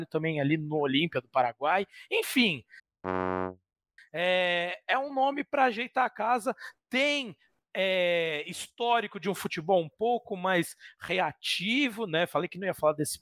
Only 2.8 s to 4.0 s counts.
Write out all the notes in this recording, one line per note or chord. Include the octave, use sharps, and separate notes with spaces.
F#2